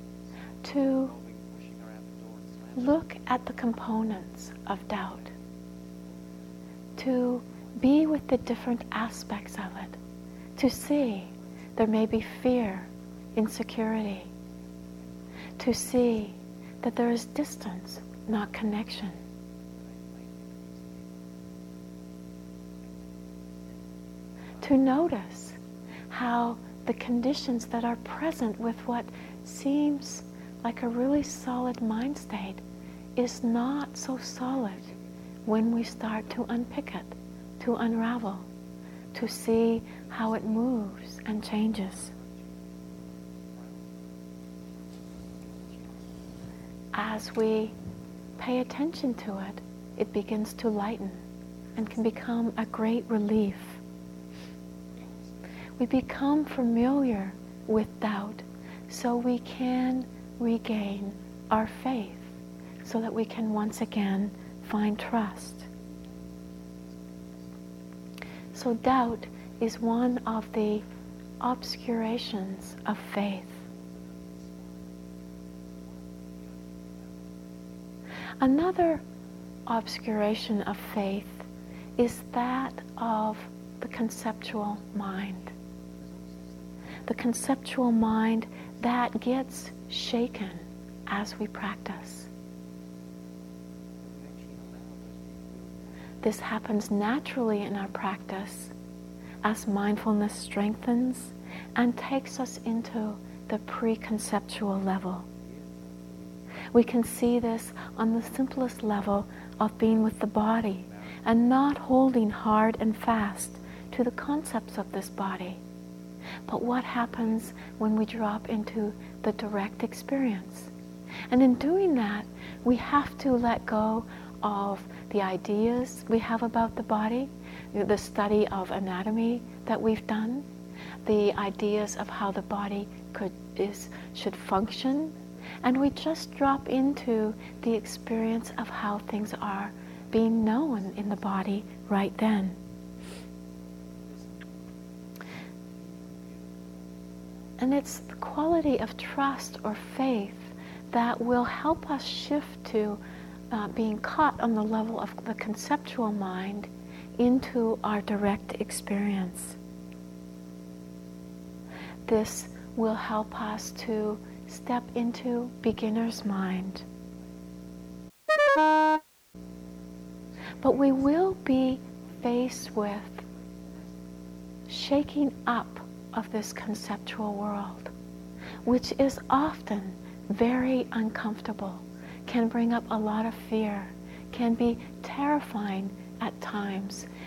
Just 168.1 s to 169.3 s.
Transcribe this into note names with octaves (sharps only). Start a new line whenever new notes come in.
D#5
D5
C#5
D#4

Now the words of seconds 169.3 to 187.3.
But we will be faced with shaking up of this conceptual world which is often very uncomfortable, can bring up a lot of fear, can be terrifying at times